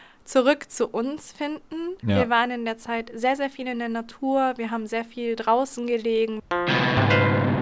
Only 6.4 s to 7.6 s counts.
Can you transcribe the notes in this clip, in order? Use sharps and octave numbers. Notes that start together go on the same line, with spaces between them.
F3
C#2 B2
G#2 C3
B4 C5 F5